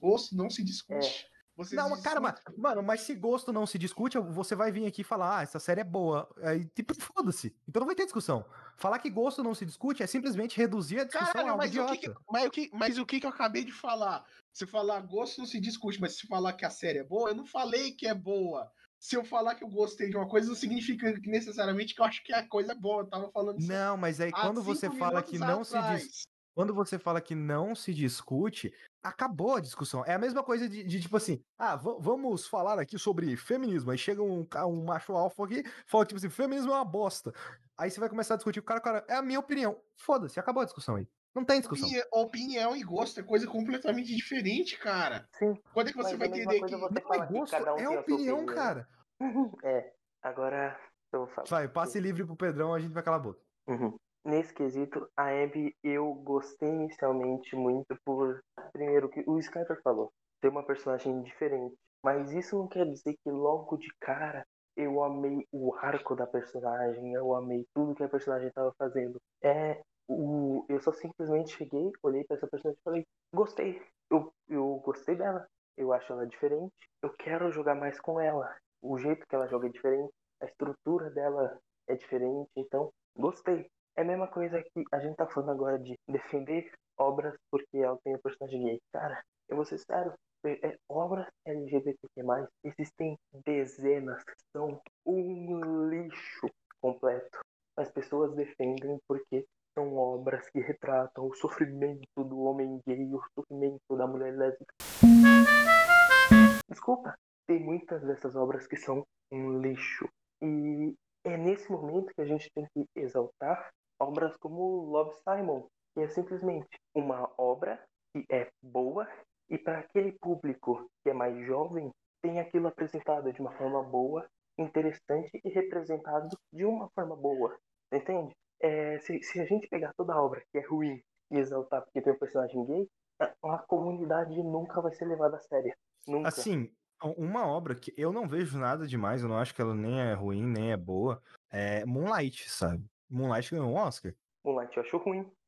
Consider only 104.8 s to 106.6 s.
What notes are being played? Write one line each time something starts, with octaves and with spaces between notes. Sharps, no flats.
A#3
C#5
D5
E5
F5
C5
A3 C#5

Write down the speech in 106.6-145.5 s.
Desculpa, tem muitas dessas obras que são um lixo. E é nesse momento que a gente tem que exaltar obras como Love Simon, que é simplesmente uma obra que é boa e para aquele público que é mais jovem tem aquilo apresentado de uma forma boa, interessante e representado de uma forma boa, entende? É, se, se a gente pegar toda a obra que é ruim e exaltar porque tem um personagem gay, a, comunidade nunca vai ser levada a sério. Nunca. Assim, uma obra que eu não vejo nada demais, eu não acho que ela nem é ruim, nem é boa, é Moonlight, sabe? Moonlight ganhou um Oscar. Moonlight eu acho ruim.